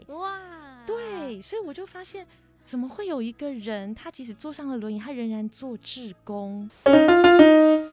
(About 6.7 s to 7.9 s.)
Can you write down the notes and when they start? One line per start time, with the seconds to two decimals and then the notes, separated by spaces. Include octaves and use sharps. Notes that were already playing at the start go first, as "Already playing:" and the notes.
6.86 C#4
6.93 D#4
7.08 F4
7.24 F4
7.39 D#4